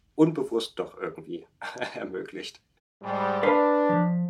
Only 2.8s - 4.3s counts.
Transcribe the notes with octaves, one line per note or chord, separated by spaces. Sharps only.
G#2 G3
D4 B4 F5 C6
F3